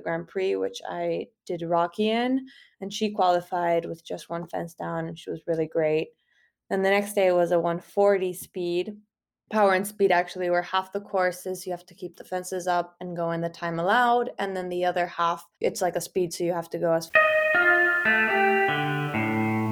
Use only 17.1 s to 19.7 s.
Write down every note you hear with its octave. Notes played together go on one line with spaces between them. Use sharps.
D#5
F4
A3
G4
D3
A2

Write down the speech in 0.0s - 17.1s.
Grand Prix, which I did Rocky in, and she qualified with just one fence down, and she was really great. And the next day was a 140 speed, power and speed actually, where half the course is you have to keep the fences up and go in the time allowed, and then the other half it's like a speed, so you have to go as